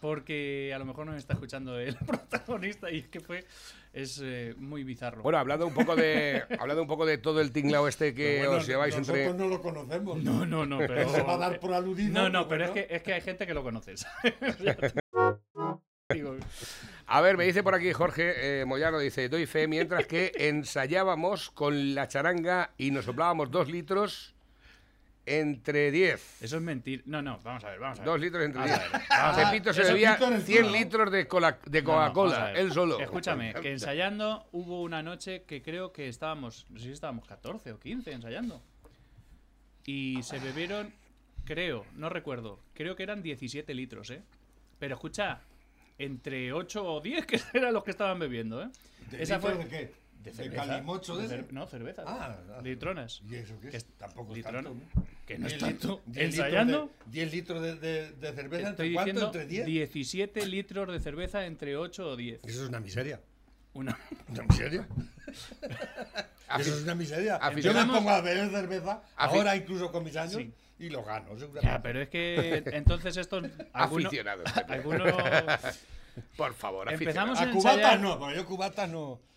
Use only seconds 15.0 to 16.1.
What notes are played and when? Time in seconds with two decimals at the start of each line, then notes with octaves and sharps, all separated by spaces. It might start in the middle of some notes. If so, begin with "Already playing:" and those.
15.15 G#2 F#4 A#4
15.57 D#3 F#3 E4 G#4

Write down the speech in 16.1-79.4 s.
A ver, me dice por aquí Jorge eh, Moyano, dice, doy fe, mientras que ensayábamos con la charanga y nos soplábamos dos litros entre 10. Eso es mentir. No, no, vamos a ver, vamos a ver. Dos litros entre Vamos 10. a ver, vamos a ver. Pepito se bebía Pepito en el 100 culo. litros de, cola- de No, no, Coca-Cola, él solo. Escúchame, que ensayando hubo una noche que creo que estábamos, no sé si estábamos 14 o 15 ensayando. Y se bebieron, creo, no recuerdo, creo que eran 17 litros, ¿eh? Pero escucha, entre 8 o 10 que eran los que estaban bebiendo, ¿eh? ¿De Esa fue de qué? de ¿De cerveza. calimocho de De cer- No, cerveza. Ah, ah. litronas. ¿Y eso qué es? Que es- Tampoco es tanto, ¿no? Que no es 10 lit- tanto. 10 litros ¿Ensayando? de- 10 litros de, de- de cerveza, Estoy ¿entre cuánto? diciendo ¿Entre 10? 17 litros de cerveza entre 8 o 10. Eso es una miseria. Una... ¿Una miseria? Eso es una miseria. Yo me pongo a beber cerveza, ahora incluso con mis años, Sí. y lo gano, seguramente. Ya, pero es que entonces estos... alguno- Aficionados. Algunos... Por favor, Empezamos aficionados. A en cubatas no, porque yo cubatas no.